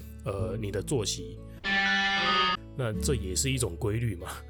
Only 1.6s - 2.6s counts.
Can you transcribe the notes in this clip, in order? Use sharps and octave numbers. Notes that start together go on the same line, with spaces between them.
G3 A6
F#6
C7
F3
F#3 D#6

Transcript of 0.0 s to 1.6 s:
呃你的作息，